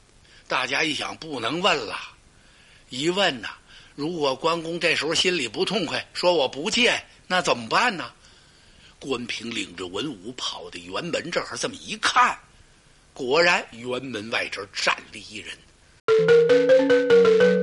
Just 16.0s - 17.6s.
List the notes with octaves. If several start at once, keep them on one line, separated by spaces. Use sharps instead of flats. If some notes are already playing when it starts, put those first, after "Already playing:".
A4
E3
A#4
C#4 B4
C5
C#4
B4
F#3 A#4
A4
F#3 B4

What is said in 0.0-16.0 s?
大家一想，不能问了。一问呐，如果关公这时候心里不痛快，说我不见，那怎么办呢？关平领着文武跑到辕门这儿，这么一看，果然辕门外这儿站立一人。